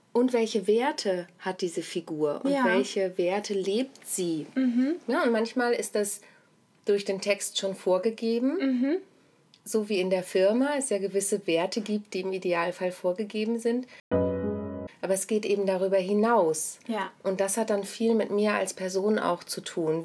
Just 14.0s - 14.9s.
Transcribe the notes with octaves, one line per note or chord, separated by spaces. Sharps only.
F#2 B4 D#5
G#3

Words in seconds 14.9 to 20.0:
Aber es geht eben darüber hinaus. Ja. Und das hat dann viel mit mir als Person auch zu tun.